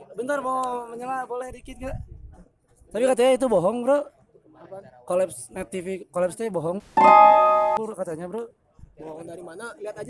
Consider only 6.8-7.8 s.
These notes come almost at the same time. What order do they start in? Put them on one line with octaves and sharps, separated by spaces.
A5 C6 D#5 G#5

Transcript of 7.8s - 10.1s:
bro katanya bro. Bohong dari mana? Lihat aja